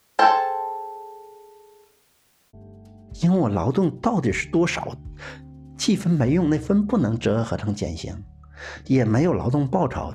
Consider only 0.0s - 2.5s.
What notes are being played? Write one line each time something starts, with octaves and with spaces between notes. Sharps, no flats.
G#4 A4 C5 G5 A5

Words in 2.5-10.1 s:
因为我劳动到底是多少，计分没用，那分不能折合成减刑，也没有劳动报酬。